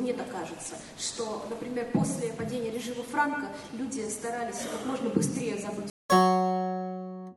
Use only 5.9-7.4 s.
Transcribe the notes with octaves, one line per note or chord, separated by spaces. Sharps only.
F#3 C#5